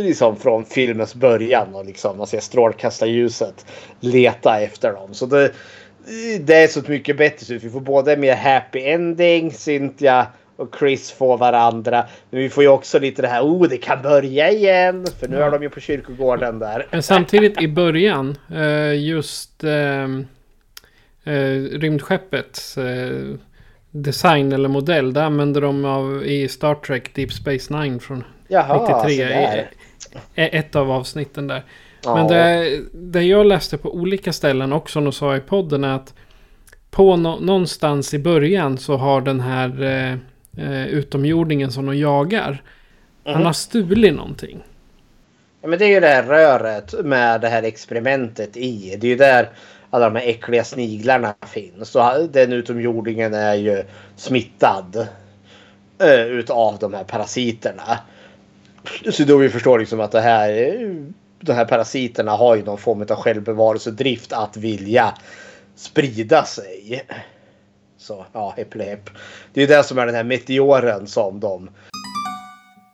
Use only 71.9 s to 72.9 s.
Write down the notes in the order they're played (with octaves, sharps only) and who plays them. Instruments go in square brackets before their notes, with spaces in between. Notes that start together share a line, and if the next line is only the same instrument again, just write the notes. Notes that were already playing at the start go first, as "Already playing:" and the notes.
[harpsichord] D#6
B5
D6
F#5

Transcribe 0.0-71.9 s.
liksom från filmens början och liksom man ser strålkastarljuset leta efter dem. Så det, det är så mycket bättre. vi får både mer happy ending, Cynthia och Chris får varandra. Men vi får ju också lite det här, oh det kan börja igen. För nu är de ju på kyrkogården där. Men samtidigt i början, eh, just äh, rymdskeppets design eller modell. Det använder de av i Star Trek Deep Space Nine från Jaha, 93. Ett av avsnitten där. Men det, det jag läste på olika ställen också och sa i podden är att på no, någonstans i början så har den här eh, eh utomjordingen som de jagar. Mm. Han har stulit någonting. Ja, men det är ju det här röret med det här experimentet i. Det är ju där alla de här äckliga sniglarna finns. Så den utomjordingen är ju smittad. Uh, utav de här parasiterna. Så då vi förstår liksom att det här de här parasiterna har ju någon form av självbevarelsedrift att vilja sprida sig. Så ja, hepp Det är ju det som är den här meteoren som de